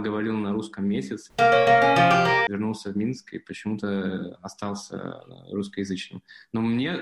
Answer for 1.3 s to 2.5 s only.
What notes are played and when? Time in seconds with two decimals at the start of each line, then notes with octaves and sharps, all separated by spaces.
1.39 A#3
1.52 C#4
1.67 A#3
1.82 C#4
1.96 F3
2.11 G4
2.25 A#3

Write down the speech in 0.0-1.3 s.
говорил на русском месяц,